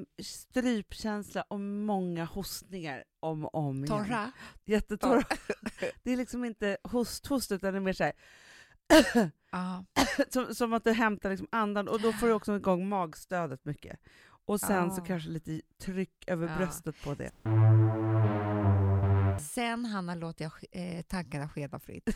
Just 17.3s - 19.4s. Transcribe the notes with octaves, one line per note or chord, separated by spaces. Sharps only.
A2
G#2
G2
G2